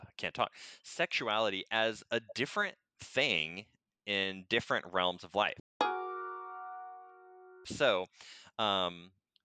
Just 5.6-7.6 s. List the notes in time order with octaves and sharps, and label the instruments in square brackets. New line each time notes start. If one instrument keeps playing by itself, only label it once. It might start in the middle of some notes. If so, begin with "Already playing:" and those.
[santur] F#4 A#4 D6 [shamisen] G#4